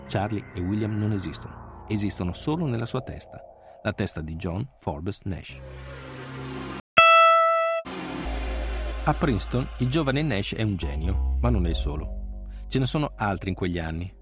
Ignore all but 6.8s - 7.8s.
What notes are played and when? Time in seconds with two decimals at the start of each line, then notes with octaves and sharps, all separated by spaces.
6.98 E5